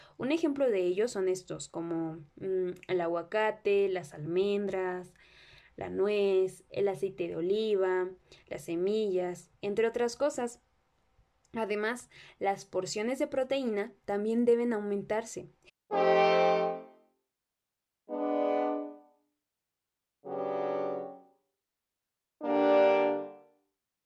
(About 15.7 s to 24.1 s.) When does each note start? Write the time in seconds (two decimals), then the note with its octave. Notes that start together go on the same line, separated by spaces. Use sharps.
15.92 F3 A3 C4 D#4 G4
18.09 G#3 B3 D4
20.26 C#3 F#3 B3 D4 G4
22.42 D3 G3 A#3 D4